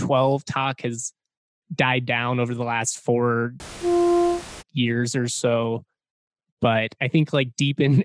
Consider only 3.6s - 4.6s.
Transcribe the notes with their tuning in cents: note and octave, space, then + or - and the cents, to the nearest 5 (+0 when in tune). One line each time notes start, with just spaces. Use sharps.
F4 -10